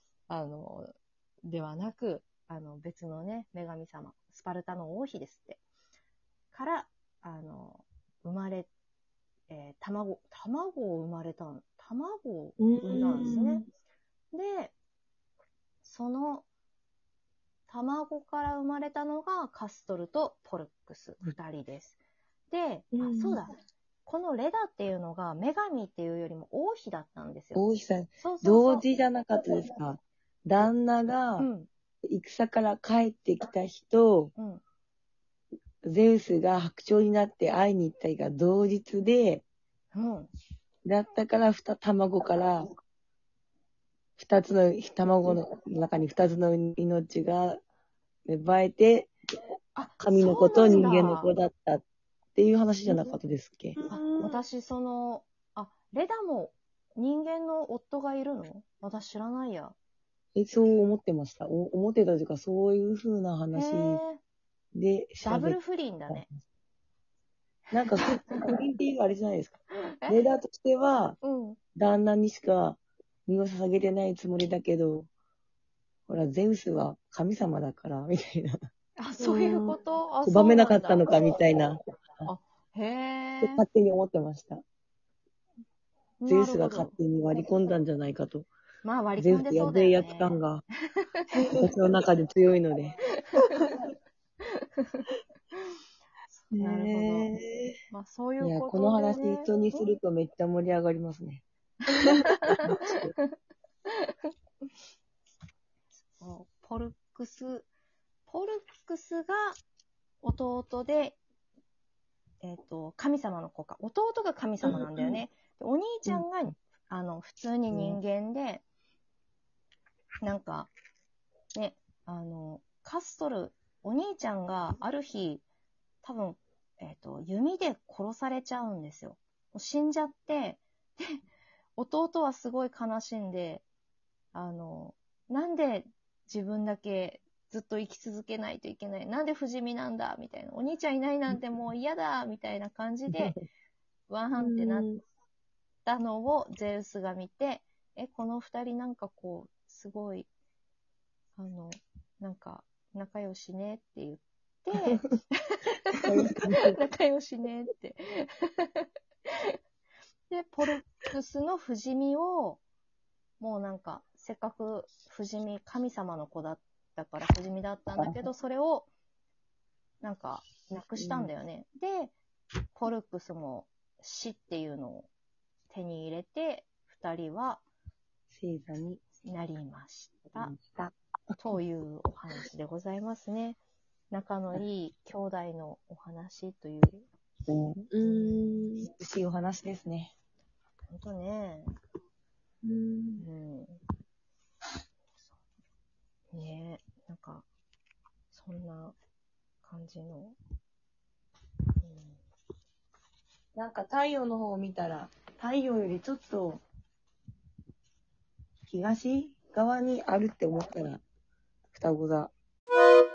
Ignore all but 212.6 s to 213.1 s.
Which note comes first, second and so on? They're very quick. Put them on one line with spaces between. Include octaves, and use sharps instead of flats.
B4 F4 D#5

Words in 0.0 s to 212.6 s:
あの、ではなく、あの、別のね、女神様、スパルタの王妃ですって。から、あの、生まれ、えー卵、卵を生まれたん、卵を産んだんですね。で、その、卵から生まれたのがカストルとポルックス、二人です。で、うんあそうだ。このレダっていうのが女神っていうよりも王妃だったんですよ。大木さん、そうそうそう同時じゃなかったですか？旦那がうん、戦から帰ってきた日と、うん。ゼウスが白鳥になって会いに行った日が同日で、うん。だったから、ふた、卵から、二つの、卵の中に二つの命が芽生えて、あ、神の子と人間の子だ。だったっていう話じゃなかったですっけ？あ、私、その、あ、レダも人間の夫がいるの？私知らないや。え、そう思ってました。お思ってたというか、そういう風なへ話ーでダブル不倫だね。なんか、不倫っていうあれじゃないですか。え？レーダーとしては、うん。旦那にしか身を捧げてないつもりだけど、ほら、ゼウスは神様だから、みたいな。あ、そういうこと？あ、拒めなかったのか。か、みたいな。へえ。勝手に思ってました。ゼウスが勝手に割り込んだんじゃないかと。まあ割りゼウス込んでそうだよね。やべえやつ感が、私の中で強いので。なるほど。へまあそういういや、ことこの話人にするとめっちゃ盛り上がりますね。ポルックス、ポルックスが弟で、えっ、と、神様の子か。弟が神様なんだよね。でお兄ちゃんが、あの、普通に人間で、なんか、ね、あの、カストル、お兄ちゃんがある日、多分、えっ、と、弓で殺されちゃうんですよ。もう死んじゃって、で、弟はすごい悲しんで、あの、なんで自分だけずっと生き続けないといけない？なんで不死身なんだ？みたいな。お兄ちゃんいないなんてもう嫌だみたいな感じで、ワンハンってなったのをゼウスが見て、え、この二人なんかこう、すごい、あの、なんか、仲良しねって言って、仲良しねって。で、ポルクスの不死身を、もうなんか、せっかく不死身、神様の子だったから不死身だったんだけど、それを、なんか、なくしたんだよね。で、ポルクスも死っていうのを手に入れて、二人は星座になりました。というお話でございますね。仲のいい兄弟のお話という、うん。美しいお話ですね。ほんとね、うん。うん。ねえ、なんか、そんな感じの、なんか太陽の方を見たら、太陽よりちょっと、東側にあるって思ったら、双子座